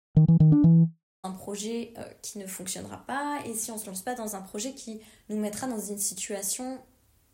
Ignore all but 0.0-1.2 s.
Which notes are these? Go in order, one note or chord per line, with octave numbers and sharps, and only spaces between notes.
D#3
E3
D#3
D4
E3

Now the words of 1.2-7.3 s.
un projet euh, qui ne fonctionnera pas et si on ne se lance pas dans un projet qui nous mettra dans une situation